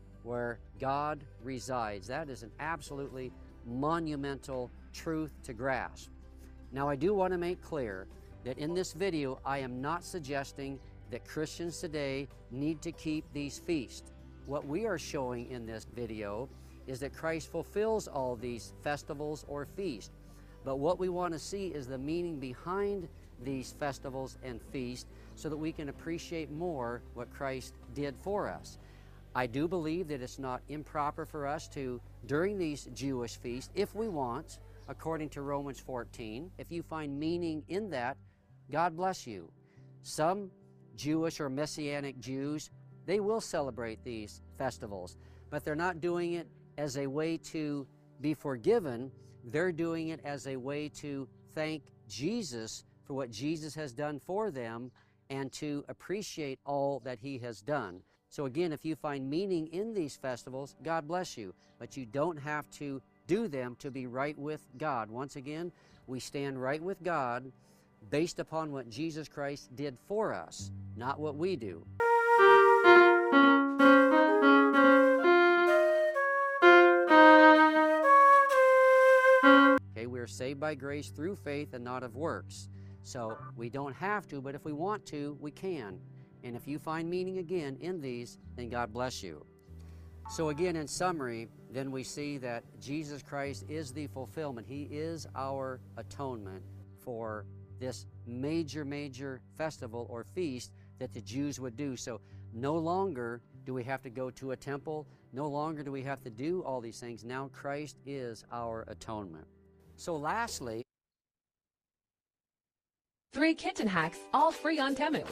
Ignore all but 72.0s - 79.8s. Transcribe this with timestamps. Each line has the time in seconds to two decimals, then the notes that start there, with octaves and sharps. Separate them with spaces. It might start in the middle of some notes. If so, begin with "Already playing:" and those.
Already playing: A#4
72.39 G4
72.85 F4
73.32 C#4
73.79 C#4 C5
74.11 D#4
74.27 G#4
74.42 C#4
74.73 C#4 C5 C#5
75.20 F4
75.67 D#5
76.15 C#5
76.61 F4 C5
77.08 D#4 C5
77.55 D#5
78.03 C#5
78.49 C#5
78.53 C5
79.44 C#4